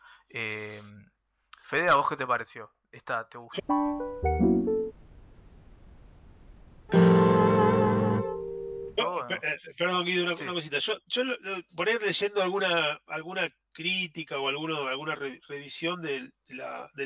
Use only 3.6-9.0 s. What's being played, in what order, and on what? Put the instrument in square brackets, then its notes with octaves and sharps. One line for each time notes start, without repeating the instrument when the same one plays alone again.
[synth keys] D4 D5 G5 A5 B5 C#6
B4
D#2 G4 A#4 F#5 C#7
F#3 A#3 B3 C#4 E4 F#4
A4
[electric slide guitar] A2 G3 [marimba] F3 [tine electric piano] G4 A#4 [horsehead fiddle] A4 C5